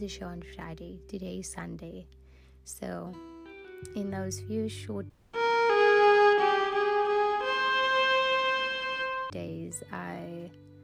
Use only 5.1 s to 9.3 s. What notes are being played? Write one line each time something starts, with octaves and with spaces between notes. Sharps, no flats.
A#4
G#4
G4
G#4
G#4
C5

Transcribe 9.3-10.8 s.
days, I